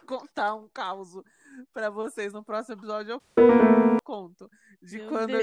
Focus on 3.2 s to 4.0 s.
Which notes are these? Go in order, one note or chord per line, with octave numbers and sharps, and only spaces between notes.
B3 F4 A#4 D#5
A#3
A3 B3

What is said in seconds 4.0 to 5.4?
conto. De Meu quando eu